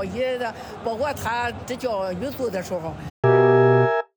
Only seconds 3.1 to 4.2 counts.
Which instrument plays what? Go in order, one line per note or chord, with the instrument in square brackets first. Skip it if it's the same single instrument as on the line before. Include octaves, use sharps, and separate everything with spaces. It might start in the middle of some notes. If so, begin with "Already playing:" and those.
[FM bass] B2 [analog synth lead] G4 [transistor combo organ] A#4 E5 G#5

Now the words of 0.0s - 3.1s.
也的，包括他执教女足的时候，